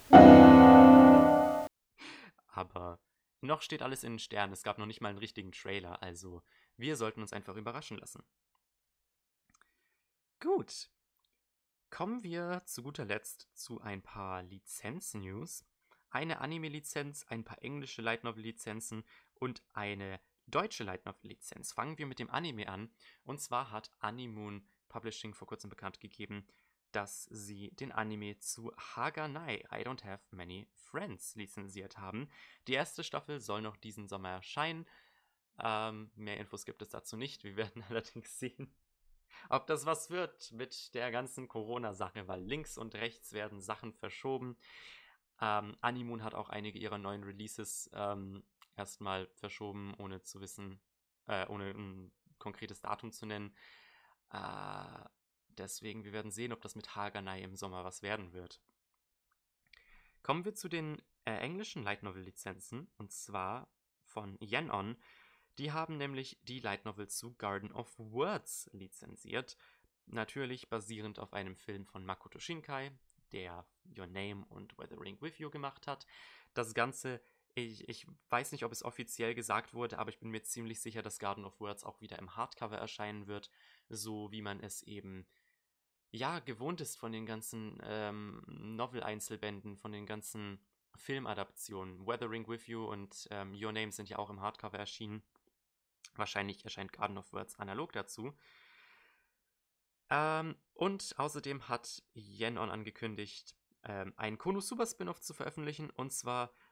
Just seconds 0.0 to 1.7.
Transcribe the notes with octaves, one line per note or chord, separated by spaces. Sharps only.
E2 G2 E3 C4 D4 D#5 F5 F#5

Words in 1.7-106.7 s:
Aber noch steht alles in den Sternen. Es gab noch nicht mal einen richtigen Trailer. Also wir sollten uns einfach überraschen lassen. Gut. Kommen wir zu guter Letzt zu ein paar Lizenz-News eine Anime-Lizenz, ein paar englische Light Novel-Lizenzen und eine deutsche Light Novel-Lizenz. Fangen wir mit dem Anime an. Und zwar hat Animoon Publishing vor kurzem bekannt gegeben, dass sie den Anime zu Haganai I Don't Have Many Friends lizenziert haben. Die erste Staffel soll noch diesen Sommer erscheinen. Ähm, mehr Infos gibt es dazu nicht. Wir werden allerdings sehen, ob das was wird mit der ganzen Corona-Sache, weil links und rechts werden Sachen verschoben. Ähm, Animoon hat auch einige ihrer neuen Releases ähm, erstmal verschoben, ohne zu wissen, äh, ohne ein konkretes Datum zu nennen. Äh, deswegen, wir werden sehen, ob das mit Haganai im Sommer was werden wird. Kommen wir zu den äh, englischen Light Novel Lizenzen und zwar von Yenon. Die haben nämlich die Light Novel zu Garden of Words lizenziert. Natürlich basierend auf einem Film von Makoto Shinkai, der Your Name und Weathering With You gemacht hat. Das Ganze, ich, ich weiß nicht, ob es offiziell gesagt wurde, aber ich bin mir ziemlich sicher, dass Garden of Words auch wieder im Hardcover erscheinen wird, so wie man es eben ja gewohnt ist von den ganzen ähm, Novel-Einzelbänden, von den ganzen Filmadaptionen. Weathering With You und ähm, Your Name sind ja auch im Hardcover erschienen. Wahrscheinlich erscheint Garden of Words analog dazu. Ähm, und außerdem hat Yenon angekündigt, ähm, einen Konosuba Spin-off zu veröffentlichen, und zwar